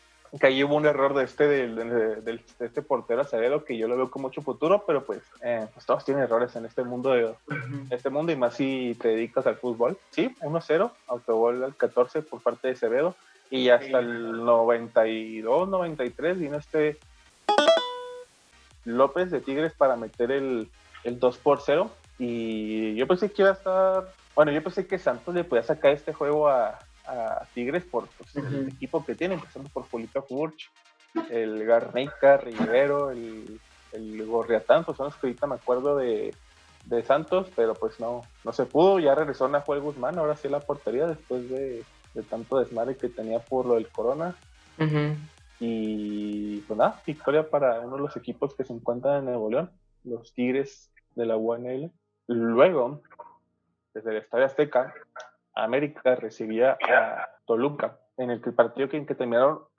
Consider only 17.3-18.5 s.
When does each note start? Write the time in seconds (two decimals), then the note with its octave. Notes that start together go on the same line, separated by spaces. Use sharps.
17.49 G#4
17.58 D4
17.68 E5
17.77 B4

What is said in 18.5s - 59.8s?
López de Tigres para meter el, el 2 por 0 y yo pensé que iba a estar, bueno, yo pensé que Santos le podía sacar este juego a, Tigres por pues, el equipo que tiene, empezando por Julito Furch, el Garnica, Rivero, el, el Gorriatán, pues son los que ahorita me acuerdo de, Santos, pero pues no, no se pudo, ya regresó Nahuel Guzmán, ahora sí la portería después de, tanto desmadre que tenía por lo del corona. Y pues nada, victoria para uno de los equipos que se encuentran en Nuevo León, los Tigres de la UNL. Luego, desde el Estadio Azteca, América recibía a Toluca, en el que el partido que, que terminaron